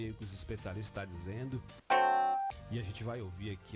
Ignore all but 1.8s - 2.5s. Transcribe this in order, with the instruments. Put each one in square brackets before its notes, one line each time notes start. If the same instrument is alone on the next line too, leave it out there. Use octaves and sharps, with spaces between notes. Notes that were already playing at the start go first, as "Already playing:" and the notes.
[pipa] D3 F#3 A3 C4 [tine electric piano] G5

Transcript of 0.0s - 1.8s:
aí o que os especialistas estão dizendo.